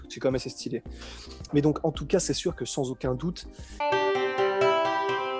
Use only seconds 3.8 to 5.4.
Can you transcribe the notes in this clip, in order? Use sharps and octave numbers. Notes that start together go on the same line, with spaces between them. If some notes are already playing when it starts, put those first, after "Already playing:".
Already playing: D4
G4
C4
G3
E4
G4
C4